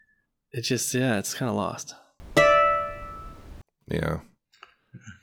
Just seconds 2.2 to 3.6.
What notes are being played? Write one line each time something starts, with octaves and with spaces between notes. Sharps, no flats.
D5 E5